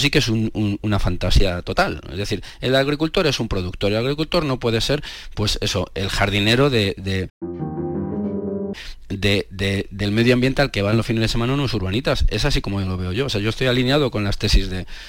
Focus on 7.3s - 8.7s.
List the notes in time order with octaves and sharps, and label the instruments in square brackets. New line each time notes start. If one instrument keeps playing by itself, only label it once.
[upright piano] F2 F3
D#2 D#3
F2 F3
G2 G3
G#2 G#3
G2 G3
G#2 G#3
G2 G3